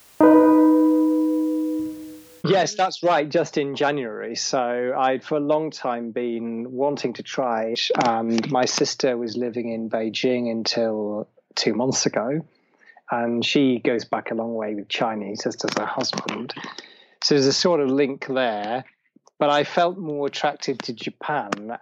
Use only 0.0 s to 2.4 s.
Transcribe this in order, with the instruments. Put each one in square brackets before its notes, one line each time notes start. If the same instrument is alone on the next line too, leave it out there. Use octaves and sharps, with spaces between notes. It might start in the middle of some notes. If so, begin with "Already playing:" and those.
[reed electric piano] D#4 B4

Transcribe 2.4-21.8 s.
Yes that's right just in january. So i'd for a long time been wanting to try and my sister was living in beijing until two months ago and she goes back a long way with chinese as does her husband. So there's a sort of link there but I felt more attracted to Japan